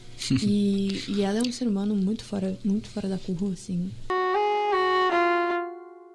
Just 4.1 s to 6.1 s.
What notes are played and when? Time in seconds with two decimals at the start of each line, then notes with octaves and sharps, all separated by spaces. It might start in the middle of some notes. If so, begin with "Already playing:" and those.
Already playing: F#4
4.34 G#4
4.73 F#4
5.11 F4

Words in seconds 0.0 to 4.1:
e, e ela é um ser humano muito fora, muito fora da curva, assim.